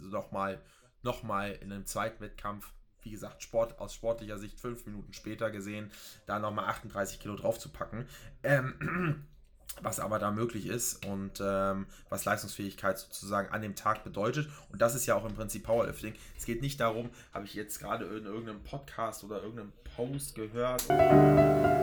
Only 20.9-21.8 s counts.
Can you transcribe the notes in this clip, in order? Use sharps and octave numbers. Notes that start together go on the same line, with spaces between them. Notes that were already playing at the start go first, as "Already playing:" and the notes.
Already playing: D2 D3 G3 F5 F#5
E5
D2 D3 G3 D#5
E5
F5